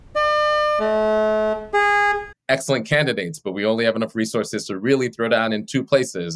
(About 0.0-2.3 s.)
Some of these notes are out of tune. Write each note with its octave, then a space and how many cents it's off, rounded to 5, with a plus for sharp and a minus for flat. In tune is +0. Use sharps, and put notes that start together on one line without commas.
D5 +40
A3 -35
G#4 -20